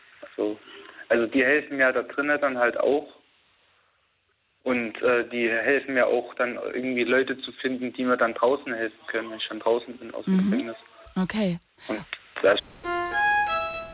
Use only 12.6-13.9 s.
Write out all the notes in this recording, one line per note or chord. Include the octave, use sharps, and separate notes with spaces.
F4
G#5
E5